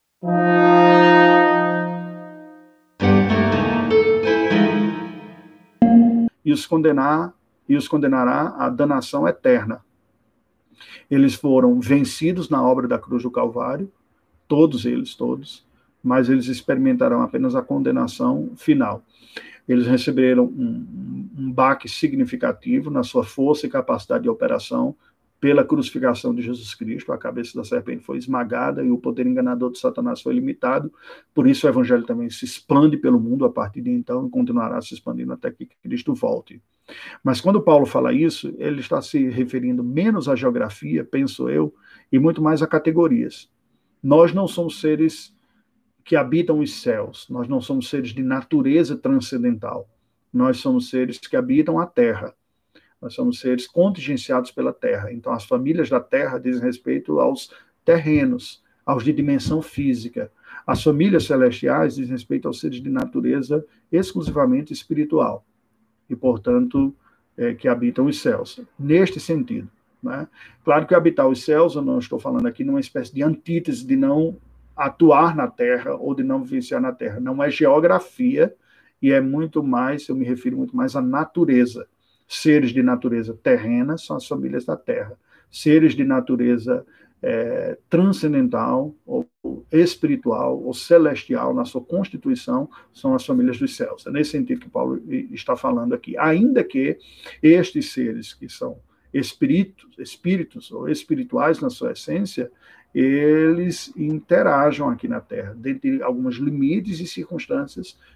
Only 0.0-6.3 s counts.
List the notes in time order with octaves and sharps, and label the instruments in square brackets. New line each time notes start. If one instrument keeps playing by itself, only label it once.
[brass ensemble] F3 D#4
[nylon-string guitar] E2 G2 B3 G4 F#5
D#2 A3 A#3 D#4
E2 C#3 A#3 D#4 E4 A5
A4
E4 C5 G#5
D#3 F3 G#3 D#4 E4
[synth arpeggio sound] A#3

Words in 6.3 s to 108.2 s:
e os condenar e os condenará à danação eterna. Eles foram vencidos na obra da cruz do Calvário, todos eles, todos, mas eles experimentarão apenas a condenação final. Eles receberam um, um baque significativo na sua força e capacidade de operação, pela crucificação de Jesus Cristo, a cabeça da serpente foi esmagada e o poder enganador de Satanás foi limitado. Por isso o evangelho também se expande pelo mundo a partir de então e continuará se expandindo até que Cristo volte. Mas quando Paulo fala isso, ele está se referindo menos à geografia, penso eu, e muito mais a categorias. Nós não somos seres que habitam os céus, nós não somos seres de natureza transcendental. Nós somos seres que habitam a terra. Nós somos seres contingenciados pela terra. Então, as famílias da terra dizem respeito aos terrenos, aos de dimensão física. As famílias celestiais dizem respeito aos seres de natureza exclusivamente espiritual. E, portanto, é, que habitam os céus. Neste sentido. Né? Claro que habitar os céus, eu não estou falando aqui numa espécie de antítese de não atuar na terra ou de não vivenciar na terra. Não é geografia e é muito mais, eu me refiro muito mais à natureza. Seres de natureza terrena são as famílias da Terra. Seres de natureza é, transcendental, ou espiritual, ou celestial, na sua constituição, são as famílias dos céus. É nesse sentido que Paulo está falando aqui. Ainda que estes seres que são espíritos, espíritos ou espirituais na sua essência, eles interajam aqui na Terra, dentro de alguns limites e circunstâncias